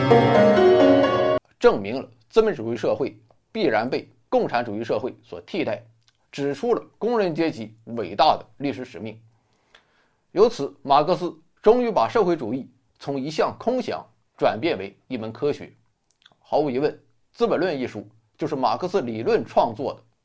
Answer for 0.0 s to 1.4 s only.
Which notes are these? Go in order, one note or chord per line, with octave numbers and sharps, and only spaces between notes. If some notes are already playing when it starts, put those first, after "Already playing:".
Already playing: C3 C#4
A#3
G#3
F#4
C#4
C#5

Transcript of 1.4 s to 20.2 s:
证明了资本主义社会必然被共产主义社会所替代，指出了工人阶级伟大的历史使命。由此，马克思终于把社会主义从一项空想转变为一门科学。毫无疑问。《资本论》一书就是马克思理论创作的